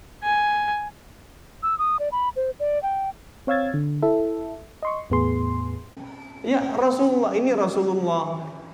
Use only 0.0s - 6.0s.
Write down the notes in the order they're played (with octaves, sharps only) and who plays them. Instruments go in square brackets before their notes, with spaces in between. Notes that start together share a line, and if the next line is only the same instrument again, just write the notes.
[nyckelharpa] G#5
[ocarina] E6
D#6
D5
B5
C5
D5
G5
[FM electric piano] C4 C#5 F5 E6 G#6 A6
D3
E4 A4 E5
D#5 C6 C#6
E2 A2 B3 G#4 C6